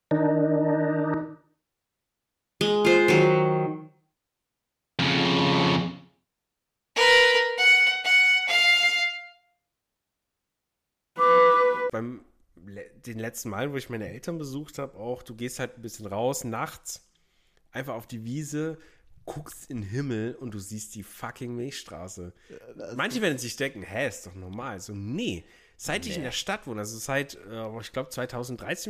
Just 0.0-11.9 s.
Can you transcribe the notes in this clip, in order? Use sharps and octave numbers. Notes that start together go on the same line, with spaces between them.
D#3 D4 D#4
G#3
F4 C5
D#3 F#3
F2 C#3
A#4 B4
F#5
F#5
F5
B4 D6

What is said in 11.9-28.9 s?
beim den letzten Mal, wo ich meine Eltern besucht habe, auch, du gehst halt ein bisschen raus, nachts, einfach auf die Wiese, guckst in den Himmel und du siehst die fucking Milchstraße. Manche werden sich denken, hä, ist doch normal. So, nee. Seit ich in der Stadt wohne, also seit, äh, ich glaube, 2013